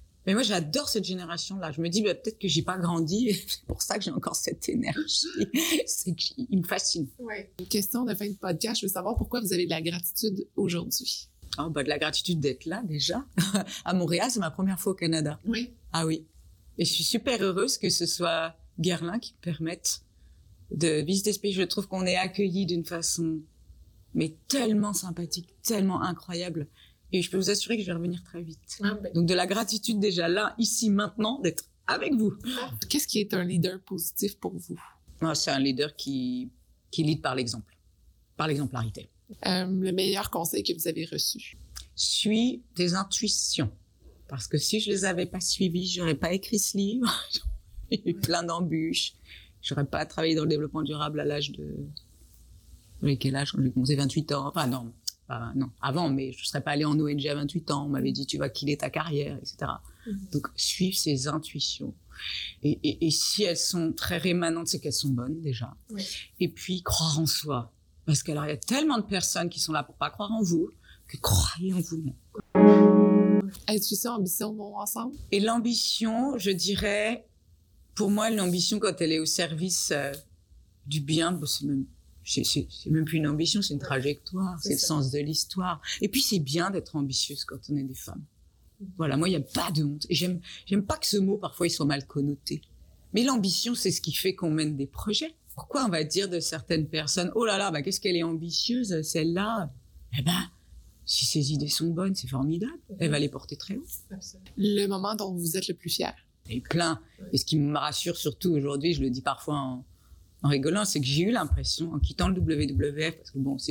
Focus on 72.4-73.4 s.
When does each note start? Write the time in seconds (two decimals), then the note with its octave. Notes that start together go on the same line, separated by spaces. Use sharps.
72.55 F#3 G#3 D#4 G#4